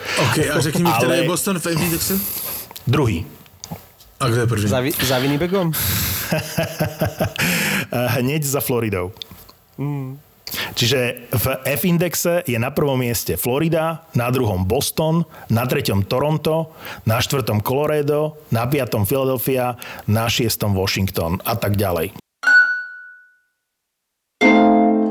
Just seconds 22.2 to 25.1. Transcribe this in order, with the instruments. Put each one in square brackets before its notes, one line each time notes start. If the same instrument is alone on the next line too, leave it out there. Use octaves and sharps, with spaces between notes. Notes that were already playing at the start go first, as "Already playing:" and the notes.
[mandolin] F6 F#6
[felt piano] A3 C4 D#4 [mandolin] F5